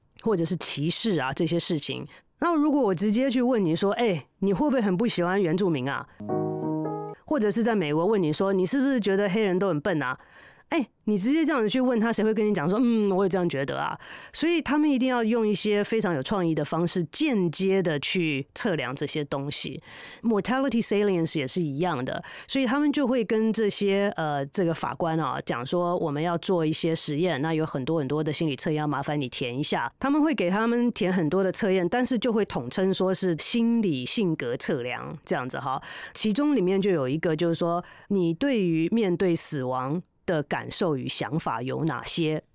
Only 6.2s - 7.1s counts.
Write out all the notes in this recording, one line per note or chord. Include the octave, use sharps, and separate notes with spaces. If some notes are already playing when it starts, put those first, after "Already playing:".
Already playing: G#2
D#3 F#4
D#3 D#4
G#4